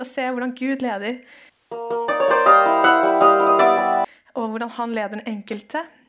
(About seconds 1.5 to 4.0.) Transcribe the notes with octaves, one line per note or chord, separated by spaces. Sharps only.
A#3
A#3
D#4 D5
C#5
A#3 C5 D5
G3 D#5 F5
E4
E4 E5 F#5
G3
G3 D#5 F5
E4
D#5
B3 D5 E5
G3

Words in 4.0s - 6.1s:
og hvordan han leder den enkelte.